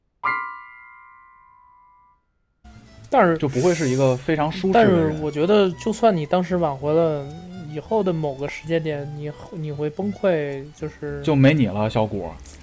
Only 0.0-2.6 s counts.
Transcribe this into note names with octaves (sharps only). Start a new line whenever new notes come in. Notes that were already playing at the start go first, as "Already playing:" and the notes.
B5 C6 D6 F6 B6 C7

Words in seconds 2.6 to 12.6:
但是就不会是一个非常舒适但是。我觉得，就算你当时挽回了，以后的某个时间点，你你会崩溃，就是就没你了，小谷。